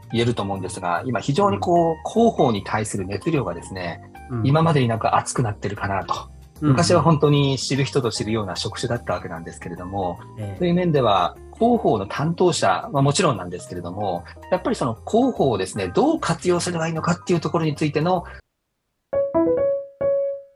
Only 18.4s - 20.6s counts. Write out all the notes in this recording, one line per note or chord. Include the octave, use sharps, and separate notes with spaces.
C#5
E4
B4
C#5
C#5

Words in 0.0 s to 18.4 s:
言えると思うんですが、今非常にこう広報に対する熱量がですね、うん。今までになく熱くなってるかなと。昔は本当に知る人と知るような職種だったわけなんですけれども、え。そういう面では、広報の担当者はもちろんなんですけれども、やっぱりその広報をですね、どう活用すればいいのかっていうところについての